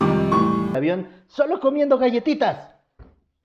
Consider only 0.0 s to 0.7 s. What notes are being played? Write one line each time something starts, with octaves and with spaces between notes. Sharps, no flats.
F2 C3 D#3 G3 D6
A2 E3 G3 C#6